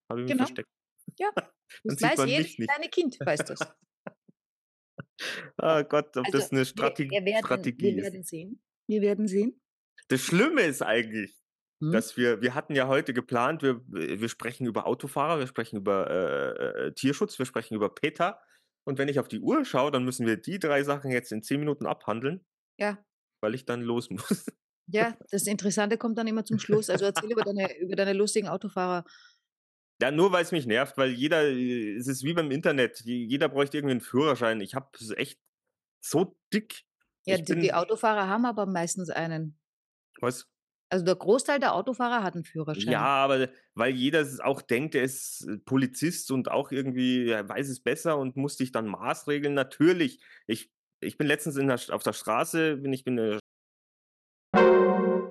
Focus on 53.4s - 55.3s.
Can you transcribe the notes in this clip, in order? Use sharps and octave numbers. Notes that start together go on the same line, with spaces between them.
F#3 G3 A3 F#4 A#4 C5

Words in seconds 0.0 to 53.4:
Habe ich mich genau. versteckt. Ja, das weiß jedes kleine Kind, weiß das. oh Gott, ob also, das eine Strategie, wir, wir werden, Strategie wir werden sehen. Wir werden sehen. Das Schlimme ist eigentlich, hm? dass wir, wir hatten ja heute geplant, wir, wir sprechen über Autofahrer, wir sprechen über äh, äh, Tierschutz, wir sprechen über PETA. Und wenn ich auf die Uhr schaue, dann müssen wir die drei Sachen jetzt in zehn Minuten abhandeln. Ja. Weil ich dann los muss. Ja, das Interessante kommt dann immer zum Schluss. Also erzähl über deine, über deine lustigen Autofahrer. Ja, nur weil es mich nervt, weil jeder, es ist wie beim Internet, jeder bräuchte irgendwie einen Führerschein. Ich habe es echt so dick. Ja, die, die, Autofahrer haben aber meistens einen. Was? Also der Großteil der Autofahrer hat einen Führerschein. Ja, aber weil jeder auch denkt, er ist Polizist und auch irgendwie weiß es besser und muss dich dann maßregeln. Natürlich, ich, ich bin letztens in der, auf der Straße, bin ich bin in der